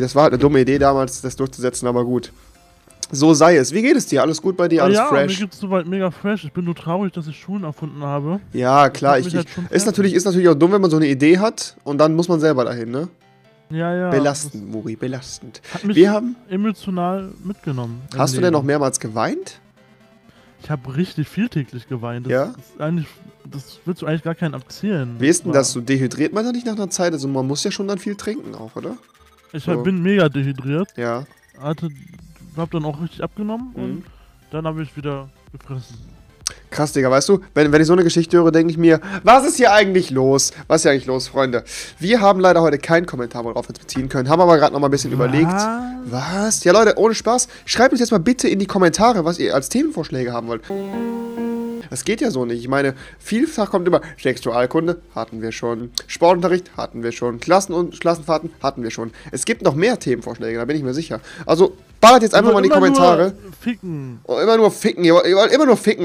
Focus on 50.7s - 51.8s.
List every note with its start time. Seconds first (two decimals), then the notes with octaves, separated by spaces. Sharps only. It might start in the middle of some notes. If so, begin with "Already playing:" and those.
Already playing: G3
50.93 A#3
51.37 A#3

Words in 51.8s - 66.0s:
Das geht ja so nicht. Ich meine, vielfach kommt immer Sexualkunde, hatten wir schon. Sportunterricht, hatten wir schon. Klassen und Klassenfahrten, hatten wir schon. Es gibt noch mehr Themenvorschläge, da bin ich mir sicher. Also, ballert jetzt einfach mal in die Immer Kommentare. Ficken. Oh, immer nur ficken. Ihr wollt, ihr wollt immer nur ficken.